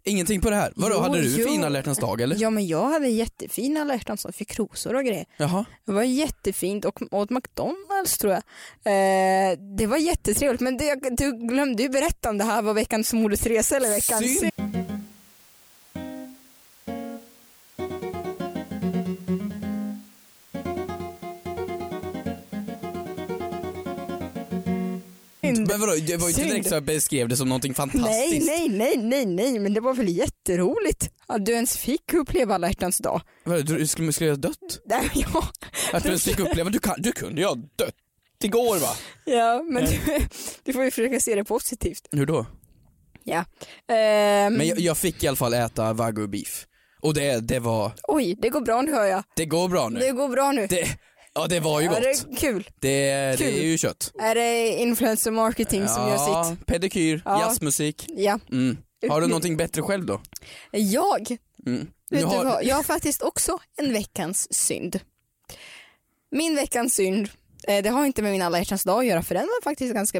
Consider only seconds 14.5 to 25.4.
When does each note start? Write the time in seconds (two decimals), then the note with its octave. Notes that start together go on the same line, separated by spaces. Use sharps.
14.58 G#3 C4
14.74 F#3 A#3
14.89 G#3 C4
15.95 C4 D#4
16.87 A#3 C#4
17.79 D#4 F#4
17.90 D#4 F#4
18.02 F#4 A#4
18.13 F4 G#4
18.24 D#4 F#4
18.40 C#4 F4
18.55 C4 D#4
18.71 G#3 C4
18.82 F#3 A#3
18.93 F#3 A#3
19.05 F#3
19.28 F#3
19.40 G#3
19.50 G#3
19.62 G#3 C4
20.54 A#3 C#4
20.65 C#4 F4
20.77 D#4 F#4
20.89 F4 G#4
21.00 F4 G#4
21.22 F4 G#4
21.45 F4 G#4
21.57 F#4 A#4
21.68 F4 G#4
21.80 F4 G#4
21.91 D#4 F#4
22.03 D#4 F#4
22.14 C4 D#4
22.26 A#3 C#4
22.52 G#3 C4
22.68 A#3 C#4
22.83 F4 G#4
22.94 F4 G#4
23.06 D#4 F#4
23.17 D#4 F#4
23.29 F#4 A#4
23.40 F4 G#4
23.52 F4 G#4
23.63 D#4 F#4
23.74 D#4 F#4
23.86 C#4 F4
23.97 C#4 F4
24.09 C#4 F4
24.21 C4 D#4
24.35 A#3 C#4
24.51 F#3 A#3
24.66 F#3 A#3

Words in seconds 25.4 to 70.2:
Synd! Men vadå, det var ju inte direkt så jag beskrev det som någonting Nej, fantastiskt. nej, nej, nej, nej, men det var väl jätteroligt att du ens fick uppleva alla hjärtans dag. Vadå, du skulle, skulle jag ha dött? Nej, ja, Att du ens fick uppleva, du, kan, du kunde ju ha dött igår va? ja, men du, du får ju försöka se det positivt. Hur då? Ja. Ehm, Men jag, jag fick i alla fall äta wagyu beef. Och det, det var, Oj, det går bra nu hör jag. det går bra nu. Det går bra nu. Det, ja det var ju Ja, gott. det är kul. Det, det Kul. är ju kött. Är det influencer marketing som gör sitt? pedikyr, Ja. jazzmusik. Ja. Mm. Har du någonting bättre själv då? Jag Mm. Vet har, du vad? Jag har faktiskt också en veckans synd. Min veckans synd, det har inte med min alla hjärtans dag att göra för den var faktiskt ganska